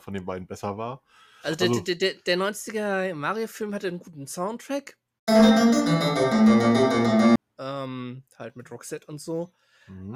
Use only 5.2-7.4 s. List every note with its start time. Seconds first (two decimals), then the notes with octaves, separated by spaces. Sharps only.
5.28 A3
5.35 A#3
5.43 C4
5.57 A#3
5.72 D4
5.86 E3
6.01 D3
6.16 C3
6.32 A2
6.46 A#2
6.60 A#2
6.75 C3
6.91 A#2
7.05 A2
7.19 A#2